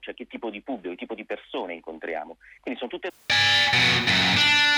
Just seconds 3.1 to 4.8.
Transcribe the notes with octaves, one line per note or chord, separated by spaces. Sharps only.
D5 G#5
F2 B2
F#2 A#2
D4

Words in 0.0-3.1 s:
cioè che tipo di pubblico, che tipo di persone incontriamo. Quindi sono tutte